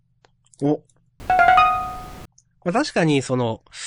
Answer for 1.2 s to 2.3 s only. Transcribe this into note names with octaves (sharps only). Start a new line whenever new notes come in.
F#5
F5
F#5
D#6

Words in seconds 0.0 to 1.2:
お。